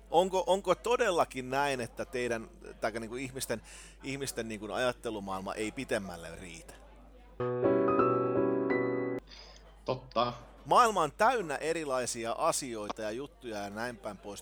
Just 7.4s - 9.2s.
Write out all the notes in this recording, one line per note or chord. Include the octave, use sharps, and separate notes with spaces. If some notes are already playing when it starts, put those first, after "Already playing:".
Already playing: B2 D#6
G3 C#4 E4
D#6
B2 E6
G3 C#4 E4
B2 B6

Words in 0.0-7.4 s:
Onko, onko todellakin näin, että teidän tai niin kuin ihmisten, ihmisten niin kuin ajattelumaailma ei pitemmälle riitä?